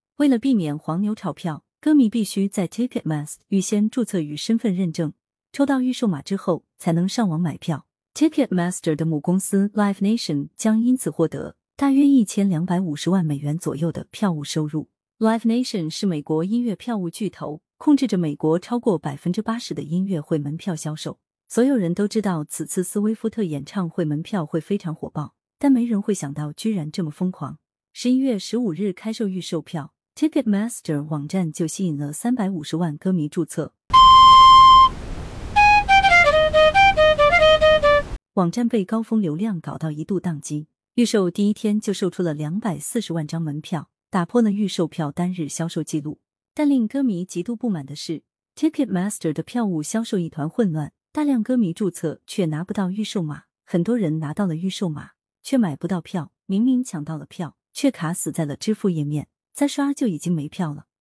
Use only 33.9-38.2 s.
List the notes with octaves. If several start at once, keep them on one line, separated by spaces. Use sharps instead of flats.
C6
G#5
G5
G5
F5
D5
D#5
D#5
G5
D#5
D5
F5
D#5
D#5
D5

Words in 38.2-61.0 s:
网站被高峰流量搞到一度宕机。预售第一天就售出了两百四十万张门票，打破了预售票单日销售记录。但令歌迷极度不满的是，Ticketmaster 的票务销售一团混乱，大量歌迷注册却拿不到预售码，很多人拿到了预售码 却买不到票，明明抢到了票，却卡死在了支付页面，再刷就已经没票了。